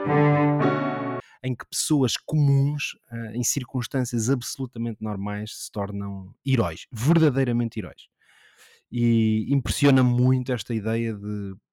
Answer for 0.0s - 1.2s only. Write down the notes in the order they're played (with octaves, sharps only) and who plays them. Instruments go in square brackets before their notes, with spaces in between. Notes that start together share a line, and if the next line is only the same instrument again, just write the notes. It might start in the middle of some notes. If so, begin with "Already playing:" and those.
Already playing: [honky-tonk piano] G3 D4 G4 B4 D5
[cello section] D3
[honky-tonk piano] B2 A3 C#4 F#4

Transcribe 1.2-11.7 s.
em que pessoas comuns, uh, em circunstâncias absolutamente normais, se tornam heróis, verdadeiramente heróis. E impressiona muito esta ideia de,